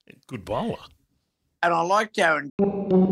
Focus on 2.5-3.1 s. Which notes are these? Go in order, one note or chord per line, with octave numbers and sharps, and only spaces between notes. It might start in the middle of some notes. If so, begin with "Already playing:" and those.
G3
F#3